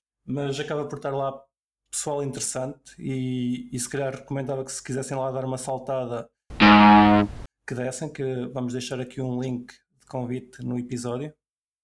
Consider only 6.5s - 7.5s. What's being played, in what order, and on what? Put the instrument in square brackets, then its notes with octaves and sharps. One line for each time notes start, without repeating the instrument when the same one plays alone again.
[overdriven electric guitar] G#2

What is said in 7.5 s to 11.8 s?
que dessem, que vamos deixar aqui um link convite no episódio.